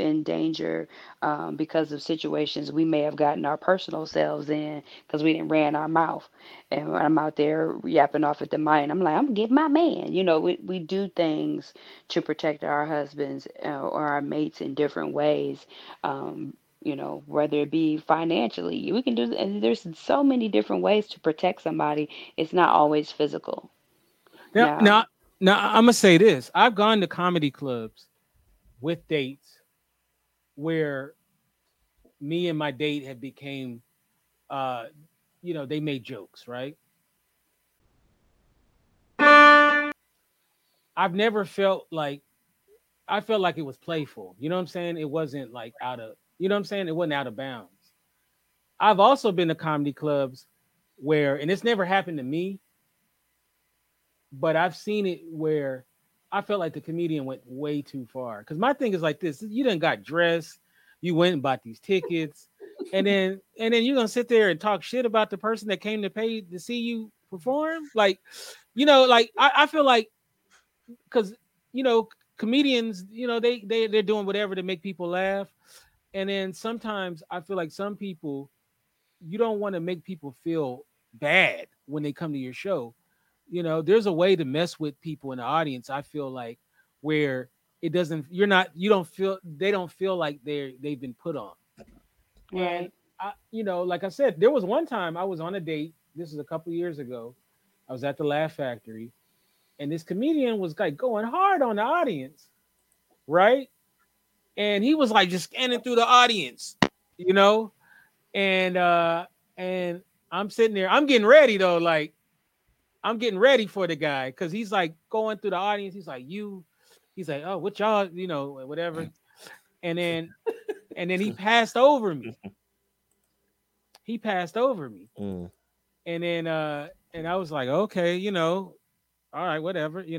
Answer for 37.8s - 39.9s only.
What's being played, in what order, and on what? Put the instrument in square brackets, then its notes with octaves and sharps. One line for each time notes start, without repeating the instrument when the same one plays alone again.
[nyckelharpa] D4 D5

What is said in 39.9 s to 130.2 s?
I've never felt like I felt like it was playful. You know what I'm saying? It wasn't like out of, you know what I'm saying? It wasn't out of bounds. I've also been to comedy clubs where, and it's never happened to me, but I've seen it where I felt like the comedian went way too far. Because my thing is like this: you didn't got dressed, you went and bought these tickets, and then and then you're gonna sit there and talk shit about the person that came to pay to see you perform. Like, you know, like I, I feel like because you know comedians, you know, they they they're doing whatever to make people laugh, and then sometimes I feel like some people you don't want to make people feel bad when they come to your show. You know, there's a way to mess with people in the audience. I feel like where it doesn't you're not you don't feel they don't feel like they're they've been put on and I, you know like i said there was one time i was on a date this is a couple years ago i was at the laugh factory and this comedian was like going hard on the audience right and he was like just scanning through the audience you know and uh and i'm sitting there i'm getting ready though like i'm getting ready for the guy because he's like going through the audience he's like you he's like, oh, what y'all, you know, whatever. And then and then he passed over me. He passed over me. Mm. And then uh and I was like, okay, you know, all right, whatever, you